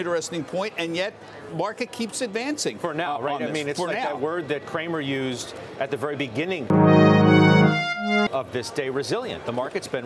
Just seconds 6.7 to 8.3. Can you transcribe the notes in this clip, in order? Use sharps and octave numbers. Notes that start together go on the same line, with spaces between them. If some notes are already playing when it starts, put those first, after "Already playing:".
Already playing: G#2 D#3 F#3
D#5
F#5
F5
G#3 F5